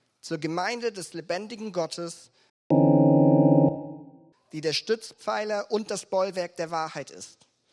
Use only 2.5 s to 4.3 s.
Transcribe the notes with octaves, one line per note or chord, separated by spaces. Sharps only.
D3 E3 C4 C#4 D#4